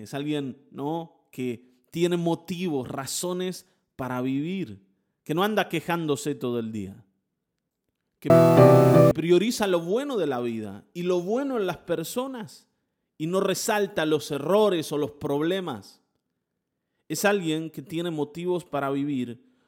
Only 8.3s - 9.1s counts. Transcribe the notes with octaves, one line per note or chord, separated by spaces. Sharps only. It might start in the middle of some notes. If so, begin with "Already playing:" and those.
Already playing: B2 E3 E5
C3 D5
E3 D5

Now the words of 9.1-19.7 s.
prioriza lo bueno de la vida y lo bueno en las personas y no resalta los errores o los problemas. Es alguien que tiene motivos para vivir